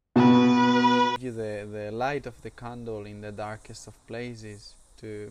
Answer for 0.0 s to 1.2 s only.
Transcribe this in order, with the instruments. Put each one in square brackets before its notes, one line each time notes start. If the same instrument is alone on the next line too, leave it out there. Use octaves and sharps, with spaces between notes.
[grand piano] B2 [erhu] B4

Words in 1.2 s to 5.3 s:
you the, the light of the candle in the darkest of places to